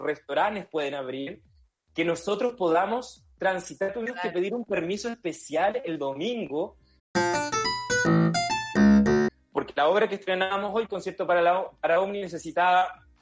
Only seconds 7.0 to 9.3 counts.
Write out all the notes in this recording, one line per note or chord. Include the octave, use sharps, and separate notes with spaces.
F3
D4
A4
B5
B4
A1
F5
A5
C#2
D2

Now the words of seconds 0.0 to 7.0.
restaurantes pueden abrir, que nosotros podamos transitar? Tuvimos Claro. que pedir un permiso especial el domingo,